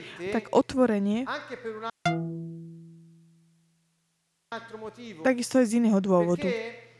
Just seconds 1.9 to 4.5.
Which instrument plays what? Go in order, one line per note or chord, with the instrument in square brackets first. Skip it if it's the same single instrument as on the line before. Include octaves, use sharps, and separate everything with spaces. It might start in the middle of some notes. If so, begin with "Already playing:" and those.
[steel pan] E3 [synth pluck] F5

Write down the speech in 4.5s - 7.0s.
takisto aj z iného dôvodu.